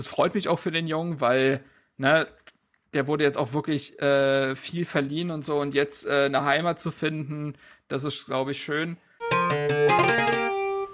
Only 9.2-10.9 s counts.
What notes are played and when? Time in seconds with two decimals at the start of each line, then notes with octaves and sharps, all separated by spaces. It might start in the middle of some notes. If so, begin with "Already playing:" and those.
Already playing: A#4
9.31 F3
9.50 D3
9.69 D3
9.89 F3 G#4
9.99 F4
10.03 A#3 G4
10.18 G#4
10.27 A#3
10.32 G4